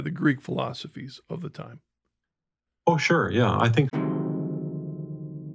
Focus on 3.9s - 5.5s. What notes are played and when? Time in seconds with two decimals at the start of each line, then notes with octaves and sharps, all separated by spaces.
3.93 D2 C3 D#3 F3 F#3 G#3